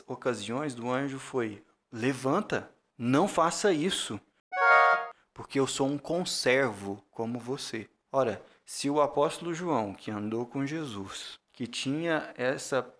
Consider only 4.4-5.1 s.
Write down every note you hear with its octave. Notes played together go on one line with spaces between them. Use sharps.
A#4 C#5 D#5 F5 F#5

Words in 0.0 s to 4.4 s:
ocasiões do anjo foi: Levanta, não faça isso,